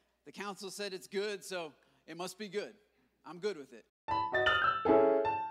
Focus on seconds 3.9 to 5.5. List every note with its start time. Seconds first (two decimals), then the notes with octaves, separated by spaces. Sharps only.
4.08 A5 B5
4.32 F#4 D#5 A6
4.46 D#6 F6 A6 F#7
4.62 E6 G6
4.85 C#4 E4 G#4 A4
5.25 A5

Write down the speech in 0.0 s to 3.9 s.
the council said it's good, so it must be good. I'm good with it.